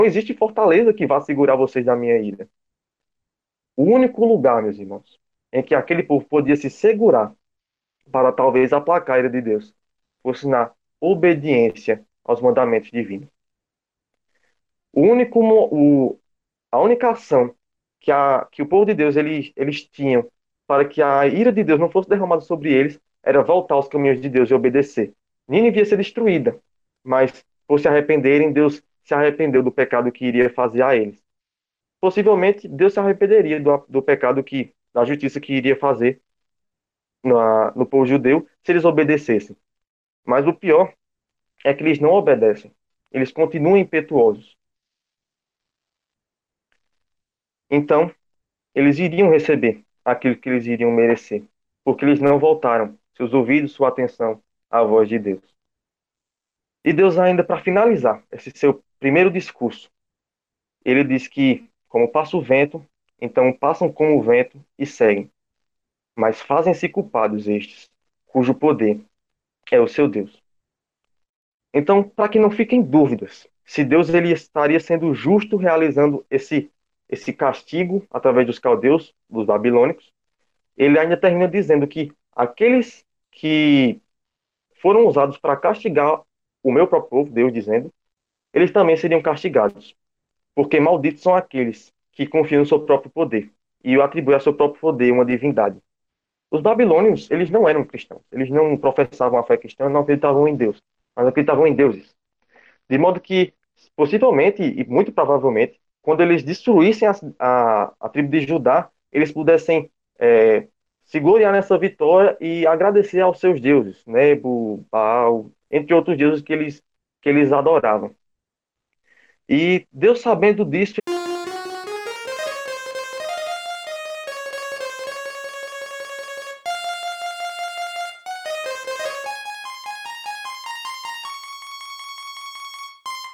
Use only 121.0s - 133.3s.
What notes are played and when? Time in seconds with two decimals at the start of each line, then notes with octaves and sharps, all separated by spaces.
121.07 F4
121.47 F#4
121.87 G#4
122.07 A#4
122.27 C5
122.39 D#5
122.47 C#5
122.68 C5
122.94 C5
123.20 D#5
123.29 F5
123.37 D#5
123.47 F5
123.87 D#5
124.27 C#5
124.53 C#5
124.81 C5
125.07 C#5
126.66 F5
128.26 F#5
128.46 D#5
128.66 C5
128.87 C5
128.99 D#5
129.06 C#5
129.26 G#5
129.45 G#5
129.65 C6
129.86 G#5
130.06 A#5
130.26 G#5
130.45 C6
130.66 A#5
130.85 C6
131.05 A#5
131.25 C#6
133.06 C6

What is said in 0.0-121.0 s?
existe fortaleza que vá segurar vocês da minha ira. O único lugar, meus irmãos, em que aquele povo podia se segurar para talvez aplacar a ira de Deus fosse na obediência aos mandamentos divinos. O único, o, a única ação que, a, que o povo de Deus eles, eles tinham para que a ira de Deus não fosse derramada sobre eles era voltar aos caminhos de Deus e obedecer. Nínive ia ser destruída, mas por se arrependerem, Deus se arrependeu do pecado que iria fazer a eles. Possivelmente, Deus se arrependeria do, do pecado que, da justiça que iria fazer na, no povo judeu se eles obedecessem. Mas o pior é que eles não obedecem. Eles continuam impetuosos. Então, eles iriam receber aquilo que eles iriam merecer, porque eles não voltaram seus ouvidos, sua atenção à voz de Deus. E Deus, ainda para finalizar esse seu primeiro discurso, ele diz que, como passa o vento, então passam como o vento e seguem. Mas fazem-se culpados estes, cujo poder é o seu Deus. Então, para que não fiquem dúvidas, se Deus ele estaria sendo justo realizando esse esse castigo através dos caldeus, dos babilônicos, ele ainda termina dizendo que aqueles que foram usados para castigar o meu próprio povo, Deus dizendo, eles também seriam castigados. Porque malditos são aqueles que confiam no seu próprio poder e atribuem ao seu próprio poder uma divindade. Os babilônios, eles não eram cristãos, eles não professavam a fé cristã, não acreditavam em Deus, mas acreditavam em deuses. De modo que, possivelmente e muito provavelmente, quando eles destruíssem a, a, a tribo de Judá, eles pudessem é, se gloriar nessa vitória e agradecer aos seus deuses, Nebo, Baal, entre outros deuses que eles, que eles adoravam. E Deus, sabendo disso,